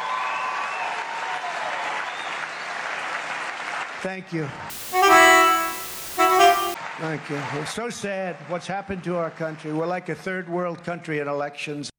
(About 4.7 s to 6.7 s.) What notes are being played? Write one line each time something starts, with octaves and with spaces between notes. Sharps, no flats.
F#4
G4
E4 F#4
E4 F#4
F#4
F4 G4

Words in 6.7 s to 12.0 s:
Thank you. It's so sad what's happened to our country. We're like a third world country in elections.